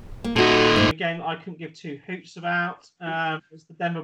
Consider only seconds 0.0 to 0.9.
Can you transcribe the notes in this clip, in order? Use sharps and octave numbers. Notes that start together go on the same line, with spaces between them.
A#3
A#2 D#4 F#4 A4
G#2 A3